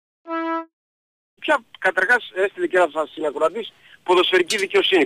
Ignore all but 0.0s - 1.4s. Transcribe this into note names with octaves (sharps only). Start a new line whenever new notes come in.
E4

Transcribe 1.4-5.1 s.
Πια καταρχάς έστειλε και ένας συνακροατής ποδοσφαιρική δικαιοσύνη.